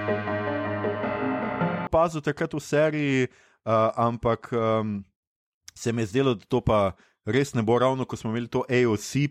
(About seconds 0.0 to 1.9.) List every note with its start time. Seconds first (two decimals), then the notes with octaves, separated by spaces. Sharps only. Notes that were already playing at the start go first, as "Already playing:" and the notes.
Already playing: G#2
0.08 G#3
0.27 G#2
0.47 D4
0.65 G#2
0.84 G#3
1.03 C2
1.22 C3
1.42 C2
1.61 F3